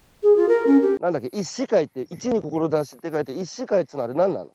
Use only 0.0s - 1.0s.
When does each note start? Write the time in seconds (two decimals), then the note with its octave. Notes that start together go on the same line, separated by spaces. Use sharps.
0.23 G#4
0.36 F4
0.48 A#4
0.66 C#4
0.82 G4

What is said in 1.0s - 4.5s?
なんだっけ、一市会って、一に志って書いて、一市会ってのはあれ何なの？